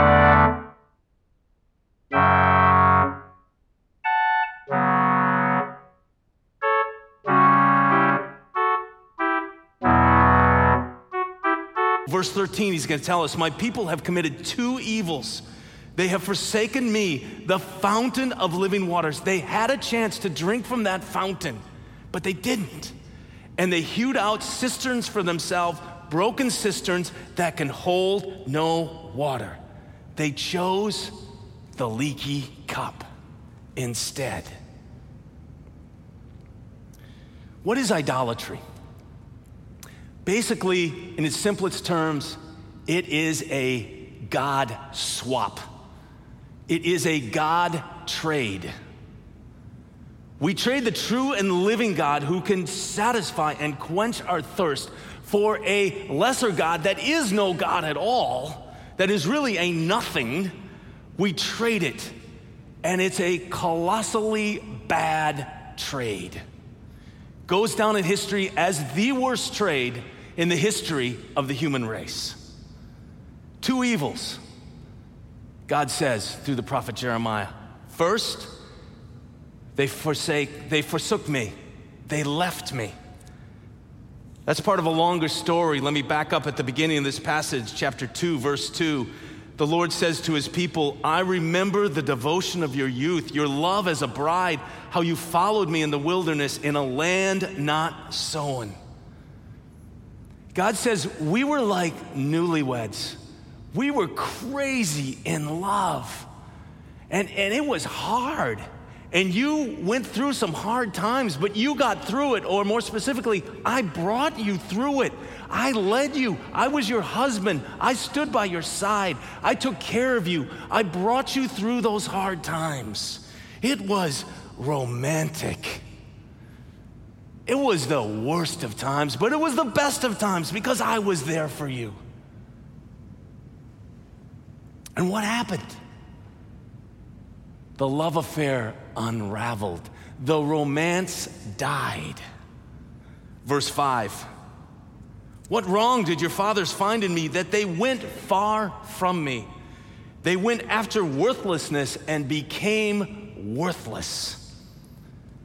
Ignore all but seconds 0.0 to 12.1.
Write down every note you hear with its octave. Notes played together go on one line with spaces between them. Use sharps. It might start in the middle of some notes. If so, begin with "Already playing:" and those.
Already playing: E2 D3 A3 D4 D5 F#5
F#2 C#3 F#3 E5 G5
F#5 A5
C#3 F#3 B3
A4 C#5
C#3 G3 C#4 F#4
E4 G4
F#4 A4
E4 G4
E2 B2 F#3 B3 E4
F#4
E4 G4
F#4 A4